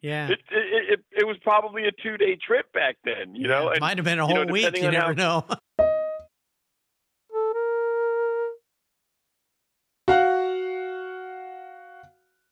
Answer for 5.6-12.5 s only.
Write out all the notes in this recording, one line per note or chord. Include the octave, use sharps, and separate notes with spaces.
D#5
A4
A#4
F#4 F5 F#5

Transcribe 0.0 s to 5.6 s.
Yeah. It it it, it was probably a two day trip back then. You know, Yeah, and might have been a you know, whole week. You never know.